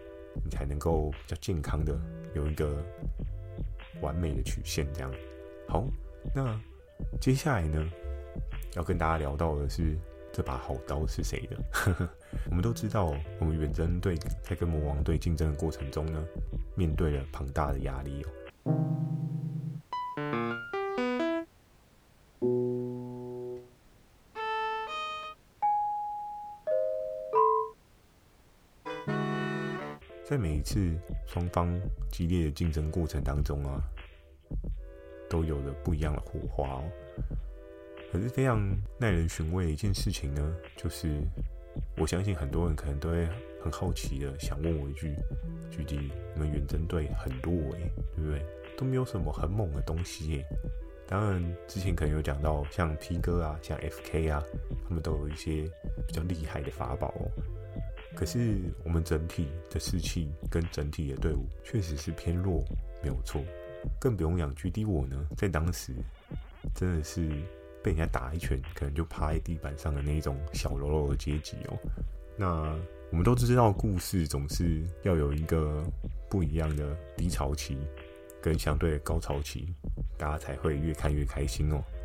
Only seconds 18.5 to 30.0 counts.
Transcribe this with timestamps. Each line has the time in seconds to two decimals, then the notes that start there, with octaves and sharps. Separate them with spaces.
18.66 C3 D#3 E3
19.93 B5
20.17 D3
20.33 A#2
20.51 F6
20.73 G4
20.98 B3
21.19 E4
22.42 B2
24.35 A4
24.88 D#5
25.62 G#5
26.67 C5 D#5
27.33 A4 B5 C6
28.85 D3 D#3 B4
29.07 G2 D3 E3 G#3 F#4
29.78 D2 D3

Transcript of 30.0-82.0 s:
在每一次双方激烈的竞争过程当中啊，都有了不一样的火花哦。可是非常耐人寻味的一件事情呢，就是我相信很多人可能都会很好奇的想问我一句：具体你们远征队很弱诶，对不对？都没有什么很猛的东西耶。当然，之前可能有讲到像 T 哥啊，像 FK 啊，他们都有一些比较厉害的法宝哦。可是我们整体的士气跟整体的队伍确实是偏弱，没有错。更不用讲 GD 我呢，在当时 真的是被人家打一拳，可能就趴在地板上的那一种小喽啰的阶级哦。那我们都知道，故事总是要有一个不一样的低潮期。跟相对的高潮期，大家才会越看越开心哦。